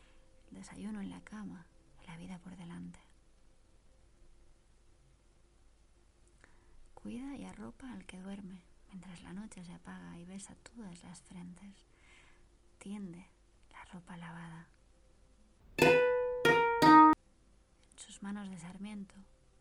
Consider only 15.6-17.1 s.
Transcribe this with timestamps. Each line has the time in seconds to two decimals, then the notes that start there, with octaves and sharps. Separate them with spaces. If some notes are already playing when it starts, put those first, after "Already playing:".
15.79 B4 A5
16.45 A#4
16.82 D#4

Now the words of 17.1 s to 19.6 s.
Sus manos de sarmiento